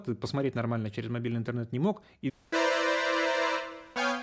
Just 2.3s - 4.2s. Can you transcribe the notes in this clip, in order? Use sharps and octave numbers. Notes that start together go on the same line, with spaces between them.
E4 B4 C5 D5 A#5
B3 C#5 F5 G5 G#5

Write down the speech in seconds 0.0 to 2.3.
ты посмотреть нормально через мобильный интернет не мог, и